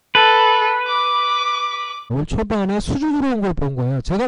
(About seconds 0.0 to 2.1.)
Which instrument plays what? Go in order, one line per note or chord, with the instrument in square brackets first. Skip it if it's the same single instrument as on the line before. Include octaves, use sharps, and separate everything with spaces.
[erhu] A4 [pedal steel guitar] B4
[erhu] D6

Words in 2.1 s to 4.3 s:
올 초반에 수주 들어온 걸본 거예요. 제가